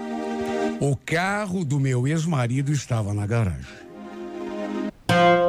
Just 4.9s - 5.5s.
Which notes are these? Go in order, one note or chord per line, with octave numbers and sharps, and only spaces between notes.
F3